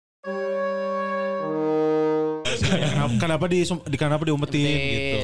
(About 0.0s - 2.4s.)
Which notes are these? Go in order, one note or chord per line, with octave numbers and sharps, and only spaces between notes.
G3 C#5
D#3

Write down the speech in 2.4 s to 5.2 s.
kenapa, kenapa di, di kenapa diumpetin gitu.